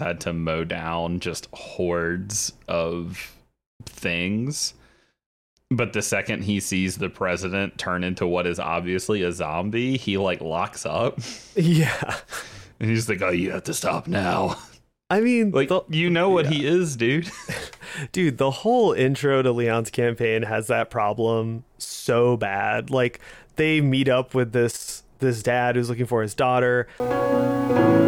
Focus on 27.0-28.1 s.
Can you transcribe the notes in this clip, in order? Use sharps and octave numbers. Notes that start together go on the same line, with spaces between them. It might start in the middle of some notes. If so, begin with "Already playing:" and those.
Already playing: B2 B3
C#4
B2
B3
A2 E3 C#4